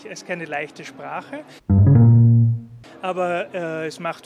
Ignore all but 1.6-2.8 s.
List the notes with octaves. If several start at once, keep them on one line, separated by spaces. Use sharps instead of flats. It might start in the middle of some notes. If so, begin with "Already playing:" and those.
G2
G#2
C#3
A#2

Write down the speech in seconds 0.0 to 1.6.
Es ist keine leichte Sprache,